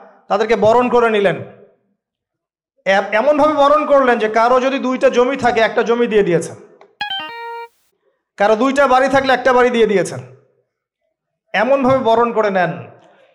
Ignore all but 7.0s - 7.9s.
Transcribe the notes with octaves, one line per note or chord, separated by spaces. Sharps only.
G#5
G5
D#4
A#4